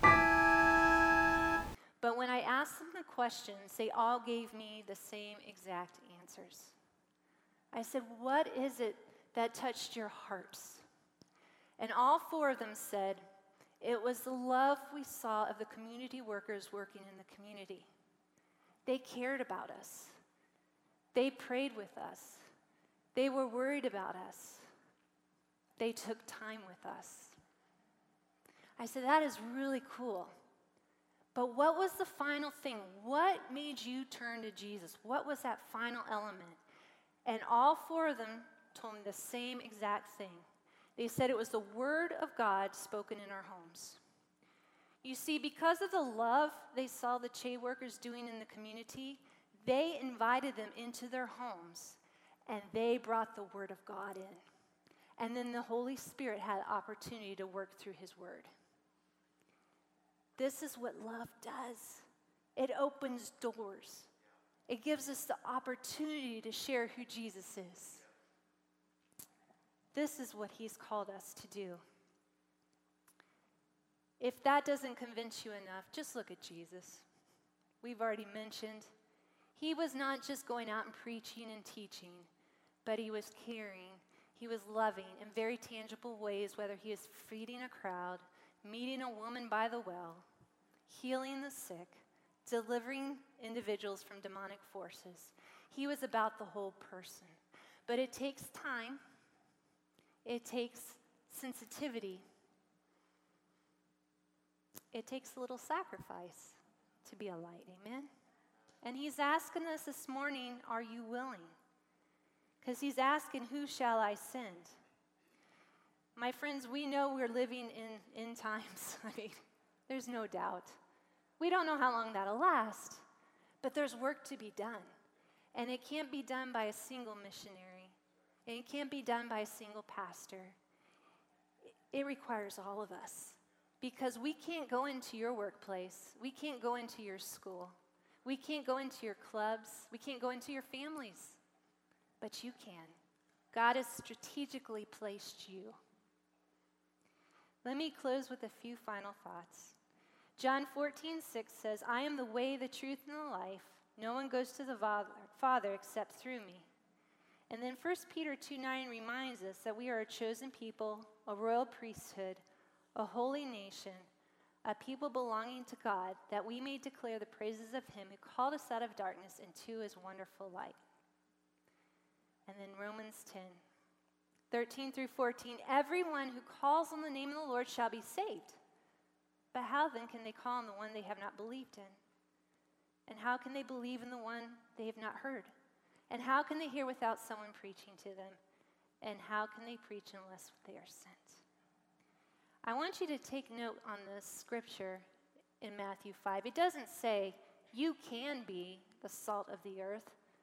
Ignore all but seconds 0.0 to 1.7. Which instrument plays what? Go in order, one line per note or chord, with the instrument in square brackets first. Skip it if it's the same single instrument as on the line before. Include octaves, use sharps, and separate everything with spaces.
[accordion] E4 G#5 A5 [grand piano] D6 B6